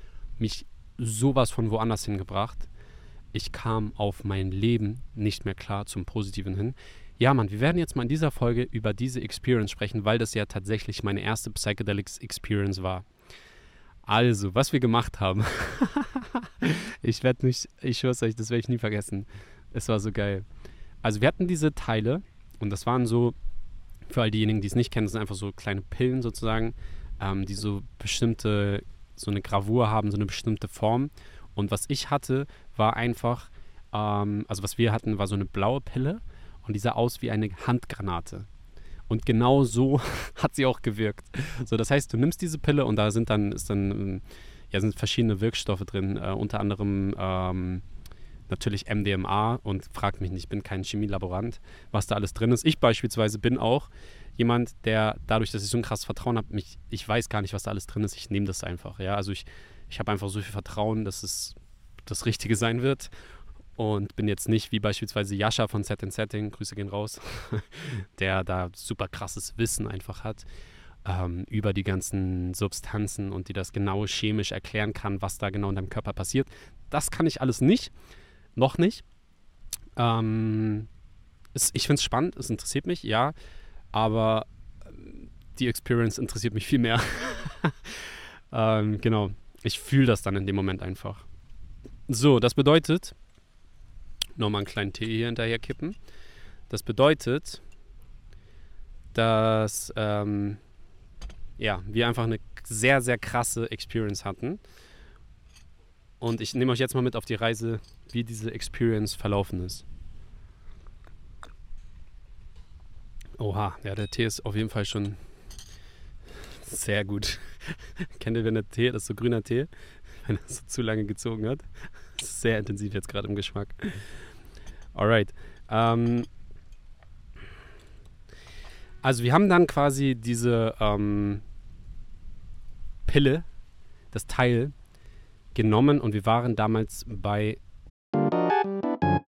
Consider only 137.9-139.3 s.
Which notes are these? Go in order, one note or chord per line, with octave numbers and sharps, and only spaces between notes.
D3 G3 A#3 F4
F3 D4 F#4 A#4 D#5
G4 G#4 F#5 G#5 A5
G3
B3 D4 E4
F#2 D3 F3 G#5